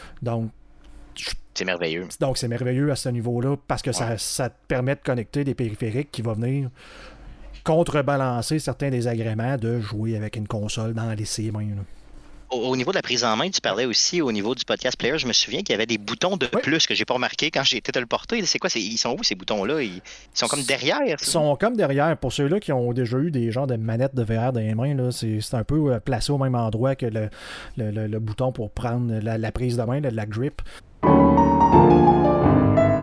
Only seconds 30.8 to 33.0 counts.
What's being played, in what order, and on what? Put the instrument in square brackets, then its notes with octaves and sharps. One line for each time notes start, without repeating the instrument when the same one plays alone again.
[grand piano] D#2 D3 F#3 A3 C#4 B5
B5
A#5
A#5
E1 D2 D3 F3 A#3 A5
G#5
G#5
D5
G#1 G2 D3
E5